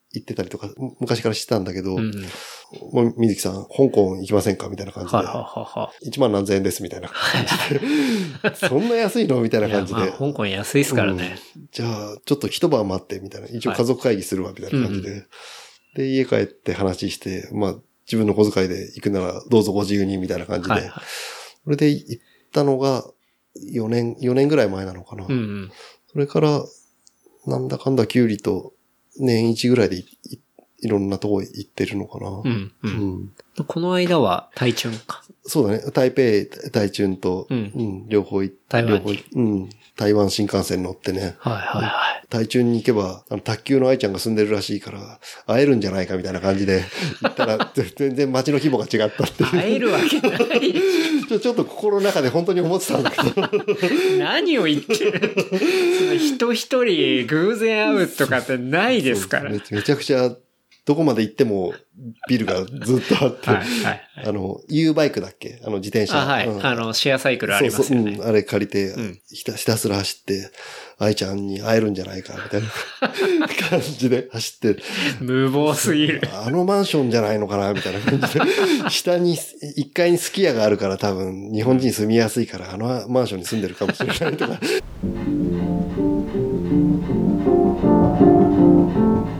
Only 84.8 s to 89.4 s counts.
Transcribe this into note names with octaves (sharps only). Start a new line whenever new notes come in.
G1
G2 D3
F2
F3 D4 F4
G2
D3 G3 D4
D2
C3 G3
F2
D3 F3
C2
C3 F3 A3
G2
G3 C4 F4
C2
C3 F3 A3 D4
A1
G2 D3 G3 F4
G2
D3 F3 C4 F4
C2
C3 A3
A1